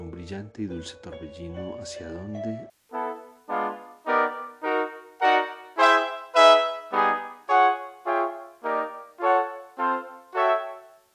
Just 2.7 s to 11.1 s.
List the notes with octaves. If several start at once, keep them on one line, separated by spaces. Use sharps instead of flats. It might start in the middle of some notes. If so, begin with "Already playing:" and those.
B3 E4 A4
G#3 B3 D4 F4
B3 D#4 G4 A#4 D5
D#4 F#4 A#4
D#4 F#4 A#4 D5 F#5
E4 G#4 C5 E5 G5
D#4 G#4 B4 E5
G3 B3 D#4 G#4
F4 G#4 C#5 F#5
F4 G#4 C#5 E5 G5
A#3 D#4 G4 A#4 D5
F4 A4 C#5 F#5
C4 F4 A4 C5
F#4 A4 C#5 E5 G5